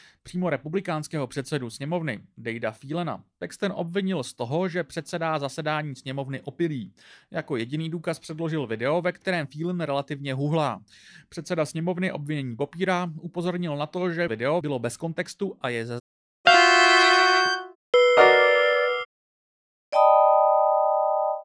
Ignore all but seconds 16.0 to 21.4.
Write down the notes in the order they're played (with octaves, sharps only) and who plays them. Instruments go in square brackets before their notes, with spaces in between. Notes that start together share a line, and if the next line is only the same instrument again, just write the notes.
[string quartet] F4 E5 [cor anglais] F#4 [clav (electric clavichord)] F5 [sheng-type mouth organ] G6
[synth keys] B4 [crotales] E6 C7 G7
[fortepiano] F#4 A#4 D#5 [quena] D5 [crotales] D6 F6 C7
[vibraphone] D5 D#5 G5 A5 B5 D#6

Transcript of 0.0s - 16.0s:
Přímo republikánského předsedu sněmovny, Dejda Fielena, Paxton obvinil z toho, že předsedá zasedání sněmovny opilí. Jako jediný důkaz předložil video, ve kterém Phelan relativně huhlá. Předseda sněmovny obvinění popírá, upozornil na to, že video bylo bez kontextu a je ze